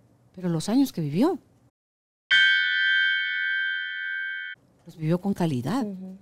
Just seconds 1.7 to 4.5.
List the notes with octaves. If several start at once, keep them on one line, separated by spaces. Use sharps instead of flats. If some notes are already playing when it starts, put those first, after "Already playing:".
F#6 G6 A6 B6 C#7 G7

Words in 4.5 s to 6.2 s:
los vivió con calidad.